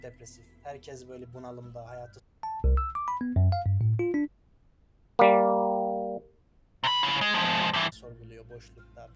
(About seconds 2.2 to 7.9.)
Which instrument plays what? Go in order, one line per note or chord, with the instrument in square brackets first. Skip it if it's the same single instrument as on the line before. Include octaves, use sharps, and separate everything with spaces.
[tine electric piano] A5
C2
E6
D6
B5
B3
F#2
F5
G2
A2
F4
D4
[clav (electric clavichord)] G3 A#3
[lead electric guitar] C3 B5
C#3 E4
G#3
F3 G#3
G2 E3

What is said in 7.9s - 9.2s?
sorguluyor boşlukta